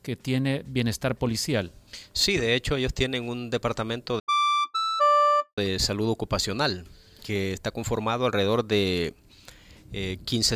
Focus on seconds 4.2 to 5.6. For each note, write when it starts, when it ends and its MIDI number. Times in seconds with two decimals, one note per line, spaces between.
4.29 4.64 86
4.75 4.99 88
5.00 5.40 74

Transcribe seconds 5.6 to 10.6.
de salud ocupacional que está conformado alrededor de 15